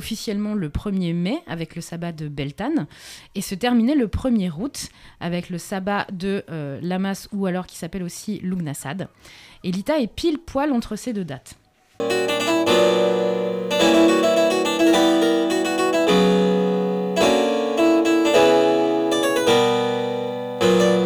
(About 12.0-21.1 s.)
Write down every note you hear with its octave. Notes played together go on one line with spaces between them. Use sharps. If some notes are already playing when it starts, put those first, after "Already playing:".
Already playing: A#2 G3 C#4
F#4
D4
D4
E4
A#2 F#3 B3 D4
D4
E3 G3 A#3 C#4 E4
E4
F#4
E4
E4
F#4
D4
E4
A#4
E3 G3 B3 G4
A#4
F#4
F#4
F#4
E4
C#3 F#3 B3
E4
D3 A#3 C#4 F#4
E4
E4
D4
C#3 E3 B3 E4
D5
C#5
B4
B2 G3 B3 A#4
A#2 F#3 B3
D5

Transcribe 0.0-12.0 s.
officiellement le 1er mai avec le sabbat de Beltane et se terminait le 1er août avec le sabbat de euh, Lamas ou alors qui s'appelle aussi Lugnasad. Et l'Ita est pile poil entre ces deux dates.